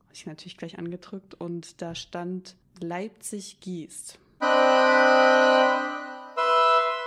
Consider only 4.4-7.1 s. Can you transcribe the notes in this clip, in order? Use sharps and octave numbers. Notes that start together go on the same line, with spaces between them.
C4 D4 D#5 G5 B5 F#6
B4 E5 C6 E6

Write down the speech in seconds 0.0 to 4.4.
Habe ich natürlich gleich angedrückt und da stand Leipzig gießt.